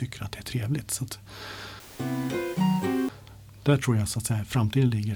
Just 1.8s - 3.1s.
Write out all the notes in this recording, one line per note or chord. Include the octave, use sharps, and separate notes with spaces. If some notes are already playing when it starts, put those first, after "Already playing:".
C3 B3 E4
F4 B4 C5
D#3 F#3 A5 A#5
C4 F#4 G4 C5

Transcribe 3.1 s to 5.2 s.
där tror jag så att säga, framtiden ligger.